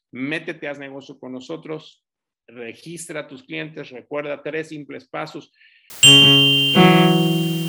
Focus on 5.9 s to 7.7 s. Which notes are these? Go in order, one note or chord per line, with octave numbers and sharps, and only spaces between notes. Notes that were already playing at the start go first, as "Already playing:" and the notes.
C#3 F7 G7
E3 F#3